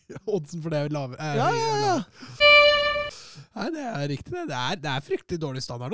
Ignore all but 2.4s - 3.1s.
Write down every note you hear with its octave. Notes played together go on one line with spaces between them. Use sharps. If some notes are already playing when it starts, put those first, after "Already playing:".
Already playing: D5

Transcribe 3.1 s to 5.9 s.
Nei, det er riktig. det. Det er, det er fryktelig dårlig standard.